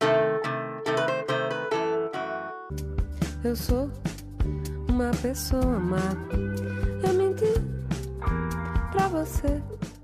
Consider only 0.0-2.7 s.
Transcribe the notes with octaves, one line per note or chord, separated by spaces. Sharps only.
C3 D#3 A3 A4
C3 D#3 A3
C3 D#3 A3 A4
B4
C5
C3 D#3 A3 C5
B4
F#2 E3 A3 A4
F#2 E3 A3 F#4